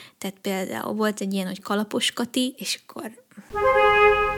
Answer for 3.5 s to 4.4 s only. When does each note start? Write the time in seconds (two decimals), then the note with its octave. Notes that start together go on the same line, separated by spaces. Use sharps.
3.53 G#4
3.63 C5
3.74 G#4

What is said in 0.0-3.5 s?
Tehát például volt egy ilyen, hogy kalapos Kati, és akkor